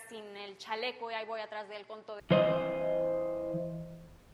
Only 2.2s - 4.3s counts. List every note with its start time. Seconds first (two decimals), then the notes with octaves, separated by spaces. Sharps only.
2.31 E3 C5 D#5